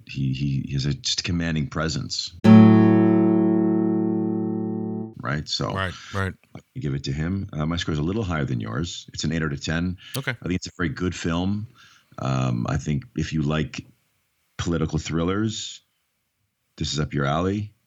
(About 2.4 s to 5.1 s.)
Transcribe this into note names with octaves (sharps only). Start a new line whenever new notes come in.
A2 F#3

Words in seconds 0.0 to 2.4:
he he has a just commanding presence,